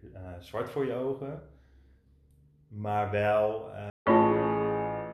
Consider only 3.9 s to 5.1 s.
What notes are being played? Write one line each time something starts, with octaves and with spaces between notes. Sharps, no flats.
A1 F4 G#4 C#5 A5 B5 C#6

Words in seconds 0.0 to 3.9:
eh, zwart voor je ogen, maar wel